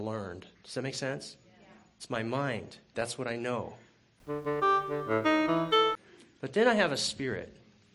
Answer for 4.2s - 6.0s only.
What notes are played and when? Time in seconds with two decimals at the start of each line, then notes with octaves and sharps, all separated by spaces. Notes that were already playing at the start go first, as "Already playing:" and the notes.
4.28 D3
4.46 D3
4.62 G4
4.90 D3
5.08 A2
5.25 D#4
5.48 E3
5.72 A4